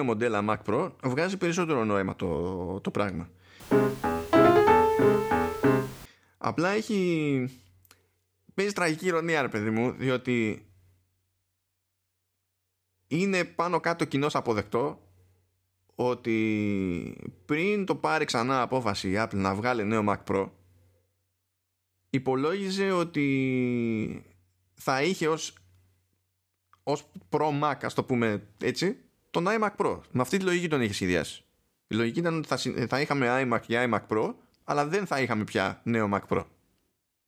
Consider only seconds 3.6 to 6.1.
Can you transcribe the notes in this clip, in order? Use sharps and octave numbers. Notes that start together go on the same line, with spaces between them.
C3 G#3
E2
C3 G#3 E4
F4
G#4
E2 A4
C3 G#3
E2
C3 G#3